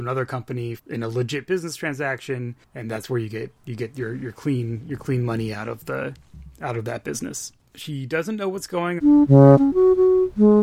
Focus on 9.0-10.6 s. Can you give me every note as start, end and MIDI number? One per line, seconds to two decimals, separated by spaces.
9.01 9.23 62
9.28 9.58 49
9.59 9.74 61
9.74 9.96 66
9.96 10.23 66
10.37 10.60 56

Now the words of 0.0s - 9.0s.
another company in a legit business transaction, and that's where you get you get your your clean your clean money out of the out of that business. She doesn't know what's going